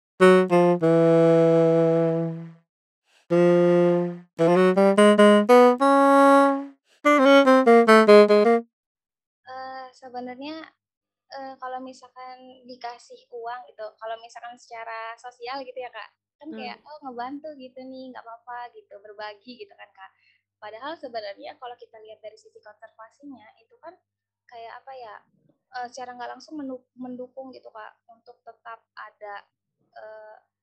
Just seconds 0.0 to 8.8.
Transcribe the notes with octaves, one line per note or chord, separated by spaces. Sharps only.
F#3
F3
E3
F3
E3
F3
F#3
G3
G#3
G#3
B3
C#4
D4
C4
C#4
C4
A#3
A3
G#3
G#3
A#3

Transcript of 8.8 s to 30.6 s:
Uh, sebenarnya uh, kalau misalkan dikasih uang gitu, kalau misalkan secara sosial gitu ya kak, kan hmm. kayak oh ngebantu gitu nih nggak apa-apa gitu berbagi gitu kan kak padahal sebenarnya kalau kita lihat dari sisi konservasinya itu kan kayak apa ya uh, secara nggak langsung mendukung gitu kak untuk tetap ada uh,